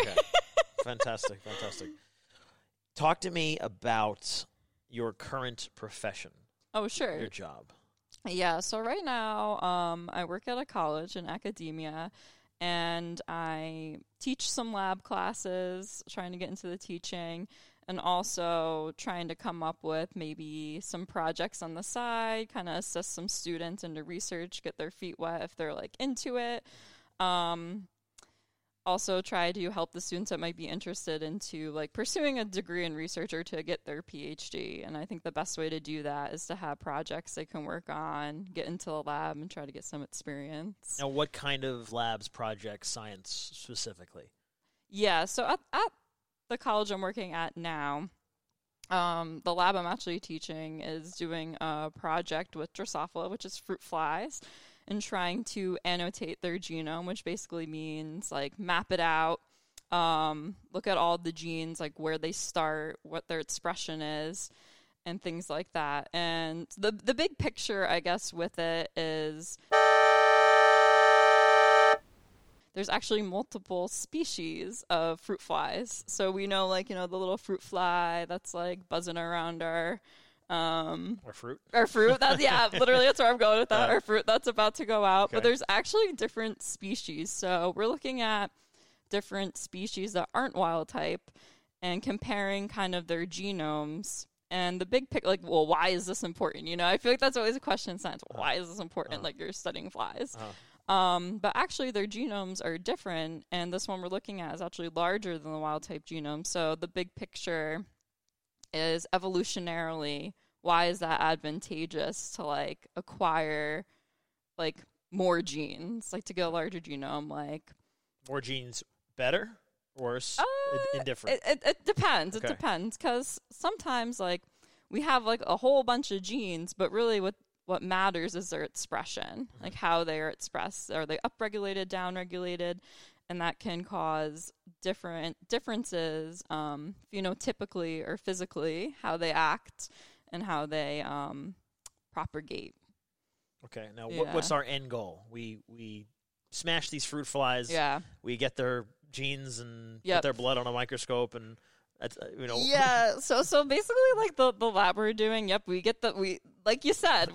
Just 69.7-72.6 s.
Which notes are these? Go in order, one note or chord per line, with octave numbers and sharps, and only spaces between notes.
A4 D5 D#5 G5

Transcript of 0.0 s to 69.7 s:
Okay. fantastic, fantastic. Talk to me about your current profession, Oh, sure. your job. Yeah, so right now, um, I work at a college in academia, and I teach some lab classes, trying to get into the teaching, and also trying to come up with maybe some projects on the side, kind of assist some students into research, get their feet wet if they're like into it. Um, also try to help the students that might be interested into like pursuing a degree in research or to get their phd and i think the best way to do that is to have projects they can work on get into the lab and try to get some experience Now, what kind of labs, projects, science specifically? yeah so at, at the college i'm working at now um, the lab i'm actually teaching is doing a project with drosophila which is fruit flies and trying to annotate their genome which basically means like map it out um, look at all the genes like where they start what their expression is and things like that. And the the big picture i guess with it is